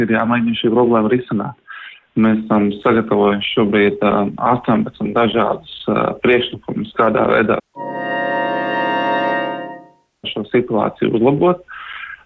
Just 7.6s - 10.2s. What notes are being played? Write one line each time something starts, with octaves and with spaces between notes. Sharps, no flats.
G#1 C#3 F3 E4 C#5 A#5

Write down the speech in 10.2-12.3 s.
šo situāciju uzlabot,